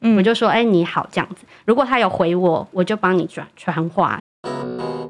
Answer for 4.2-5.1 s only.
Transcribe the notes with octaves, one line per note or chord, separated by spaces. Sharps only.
C#2 F#3 B3 E4 A#5
B1
D#2 B2 G#3